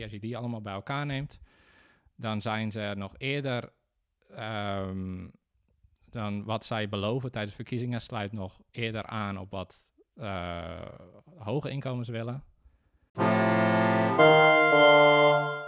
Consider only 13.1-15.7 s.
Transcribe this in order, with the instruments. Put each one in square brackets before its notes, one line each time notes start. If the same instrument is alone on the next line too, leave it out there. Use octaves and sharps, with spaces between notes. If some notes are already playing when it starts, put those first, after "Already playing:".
[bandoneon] A2 C3 F3
[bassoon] D#3 [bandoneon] F5 C6
[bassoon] D3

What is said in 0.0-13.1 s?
Als je die allemaal bij elkaar neemt, dan zijn ze nog eerder um, dan wat zij beloven tijdens verkiezingen, sluit nog eerder aan op wat uh, hoge inkomens willen,